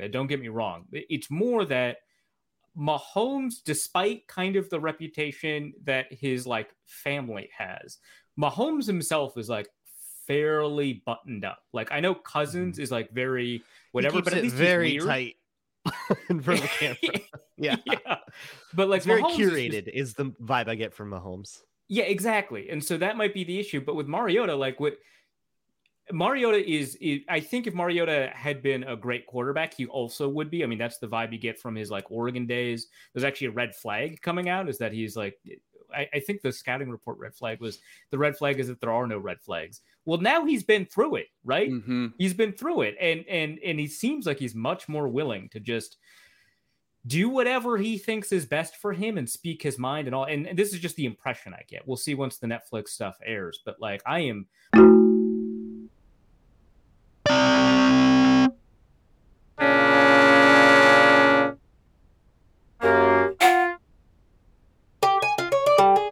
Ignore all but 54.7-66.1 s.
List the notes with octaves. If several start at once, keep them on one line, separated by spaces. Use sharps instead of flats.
A3 E4 F#4
C4 D5
A#2 C#3 C#4 D4
F#2 A#3 G4
F4 F#5
G4
G#5
F4
C#5
D5
G3
G#4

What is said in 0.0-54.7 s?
Don't get me wrong. It's more that Mahomes, despite kind of the reputation that his like family has, Mahomes himself is like fairly buttoned up. Like I know Cousins mm-hmm. is like very whatever, but at least very tight in front of the camera. yeah. yeah. But like it's very curated is, is the vibe I get from Mahomes. Yeah, exactly. And so that might be the issue. But with Mariota, like what Mariota is, is, I think if Mariota had been a great quarterback, he also would be. I mean, that's the vibe you get from his like Oregon days. There's actually a red flag coming out is that he's like, I, I think the scouting report red flag was the red flag is that there are no red flags. Well, now he's been through it, right? Mm-hmm. He's been through it, and and and he seems like he's much more willing to just do whatever he thinks is best for him and speak his mind and all. And, and this is just the impression I get. We'll see once the Netflix stuff airs, but like I am